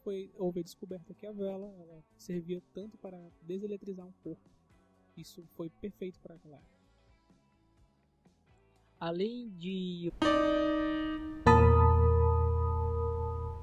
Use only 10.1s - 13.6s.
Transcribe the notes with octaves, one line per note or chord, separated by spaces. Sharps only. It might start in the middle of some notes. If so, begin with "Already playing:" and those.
D#4 D5
E2 A#2 A#4 A5 B5 D#6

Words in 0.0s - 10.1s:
foi, houve a descoberta que a vela ela servia tanto para deseletrizar um corpo. Isso foi perfeito para aquela época. Além de